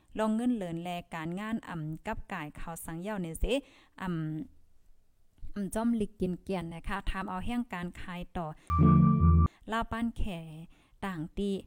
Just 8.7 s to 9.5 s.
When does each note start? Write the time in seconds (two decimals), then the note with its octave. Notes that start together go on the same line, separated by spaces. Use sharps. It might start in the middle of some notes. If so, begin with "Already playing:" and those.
Already playing: E2 D6
8.79 D3 F3 A3
9.20 E2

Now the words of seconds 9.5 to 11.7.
ลาวปานแขต่างตี